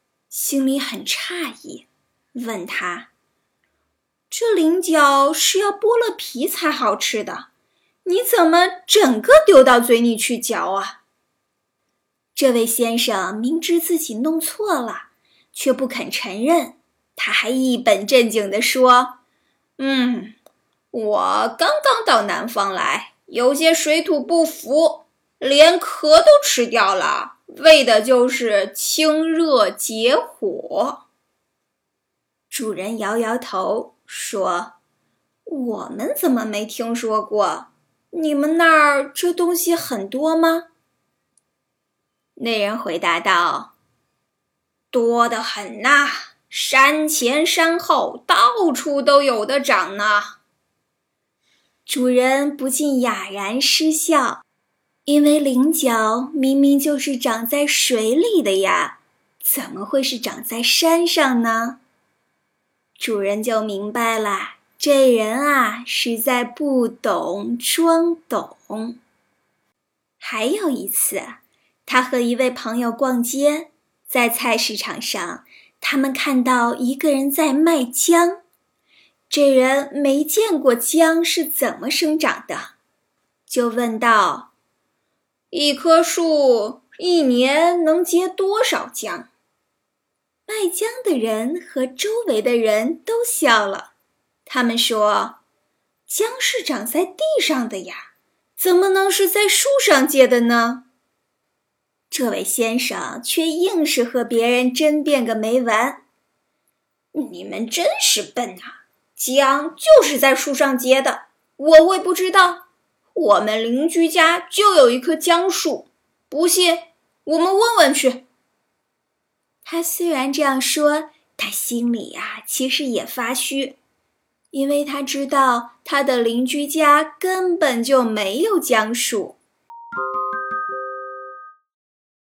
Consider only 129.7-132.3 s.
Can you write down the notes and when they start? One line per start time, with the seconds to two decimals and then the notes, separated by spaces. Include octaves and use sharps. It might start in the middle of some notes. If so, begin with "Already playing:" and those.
Already playing: A#5
129.92 F6
129.96 G4 C5 C6 D#6
130.14 C6 D#6
130.33 D#6 G6
130.51 D#6 G6
130.69 G4 C5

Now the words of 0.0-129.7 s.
心里很诧异，问他：“这菱角是要剥了皮才好吃的，你怎么整个丢到嘴里去嚼啊？”这位先生明知自己弄错了，却不肯承认，他还一本正经地说：“嗯，我刚刚到南方来，有些水土不服。”连壳都吃掉了，为的就是清热解火。主人摇摇头说：“我们怎么没听说过？你们那儿这东西很多吗？”那人回答道：“多得很呐，山前山后，到处都有的长呢。”主人不禁哑然失笑。因为菱角明明就是长在水里的呀，怎么会是长在山上呢？主人就明白了，这人啊实在不懂装懂。还有一次，他和一位朋友逛街，在菜市场上，他们看到一个人在卖姜，这人没见过姜是怎么生长的，就问道。一棵树一年能结多少姜？卖姜的人和周围的人都笑了。他们说：“姜是长在地上的呀，怎么能是在树上结的呢？”这位先生却硬是和别人争辩个没完。你们真是笨啊！姜就是在树上结的，我会不知道？我们邻居家就有一棵姜树，不信我们问问去。他虽然这样说，他心里呀其实也发虚，因为他知道他的邻居家根本就没有姜树，